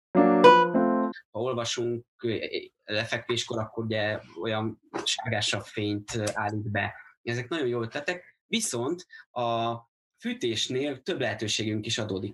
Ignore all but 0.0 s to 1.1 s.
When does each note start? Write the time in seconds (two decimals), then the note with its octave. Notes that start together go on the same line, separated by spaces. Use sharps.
0.15 F#3 A#3 D4 F#4
0.44 F3 B4
0.74 A3 C4 F4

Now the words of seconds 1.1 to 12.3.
ha olvasunk lefekvéskor, akkor ugye olyan sárgásabb fényt állít be. Ezek nagyon jó ötletek. Viszont a fűtésnél több lehetőségünk is adódik.